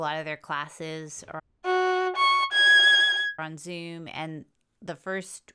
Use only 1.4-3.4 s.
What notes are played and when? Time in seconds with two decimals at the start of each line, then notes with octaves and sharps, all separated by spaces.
1.65 F#4
2.16 C#6
2.53 G#6